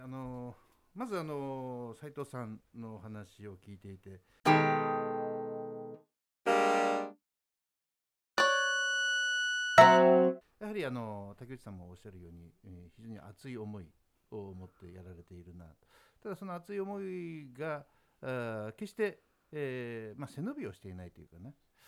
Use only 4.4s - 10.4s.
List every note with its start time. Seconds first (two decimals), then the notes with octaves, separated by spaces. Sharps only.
4.45 B2 D#3 G#3 G4 A4
6.47 G3 G#3 A#3 D4 G4
8.38 C#5 D5 F#6
9.78 F#3 C4 E5 A#5